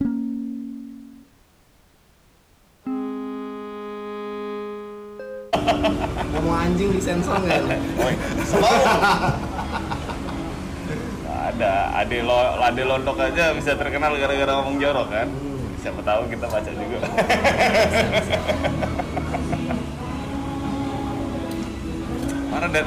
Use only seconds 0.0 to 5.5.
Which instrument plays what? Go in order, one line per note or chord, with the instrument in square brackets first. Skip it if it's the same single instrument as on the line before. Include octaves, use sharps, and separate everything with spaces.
[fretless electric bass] A#3 C#4
[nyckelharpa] G#3 [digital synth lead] C4
[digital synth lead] C5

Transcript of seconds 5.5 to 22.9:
Mau anjing disensor nggak? lu? Woi. Nggak ada, ade lo, ade londok aja bisa terkenal gara-gara ngomong jorok kan? Siapa tahu kita baca juga. Mana Det?